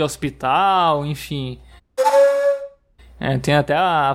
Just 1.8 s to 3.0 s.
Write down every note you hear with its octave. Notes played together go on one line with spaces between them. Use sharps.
C5
A5
C#5